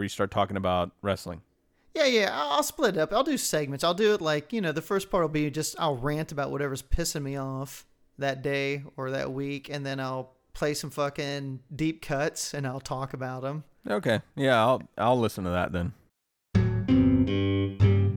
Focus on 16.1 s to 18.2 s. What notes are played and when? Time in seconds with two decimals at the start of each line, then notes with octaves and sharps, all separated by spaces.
16.55 D#1 A2 F#3
16.88 G1 E2 B2 C4
17.27 G2
17.80 G2 A#2 C#3 G3